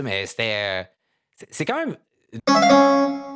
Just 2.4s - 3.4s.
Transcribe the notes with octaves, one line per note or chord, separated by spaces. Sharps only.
C#4
E5
F5
C#4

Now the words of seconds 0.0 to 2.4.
mais c'était. c'est quand même